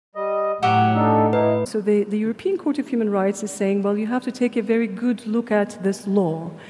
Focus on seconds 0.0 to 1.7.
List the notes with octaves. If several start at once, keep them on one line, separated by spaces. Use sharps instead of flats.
G3 D#5
A2 F#3 F#4 G4 E5 F#5
D4 D#4 A4
D#4 E4 B4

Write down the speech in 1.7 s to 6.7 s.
So the, the European Court of Human Rights is saying, well, you have to take a very good look at this law.